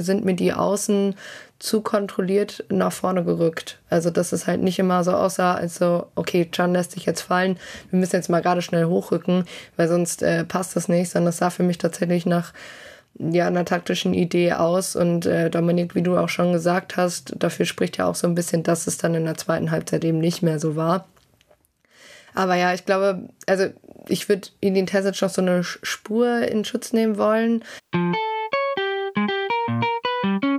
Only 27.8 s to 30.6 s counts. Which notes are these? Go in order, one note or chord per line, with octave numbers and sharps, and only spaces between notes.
F3
A4
C#5
G4
G#3
G4
A#4
A#2
A#4
B4
G3
C#4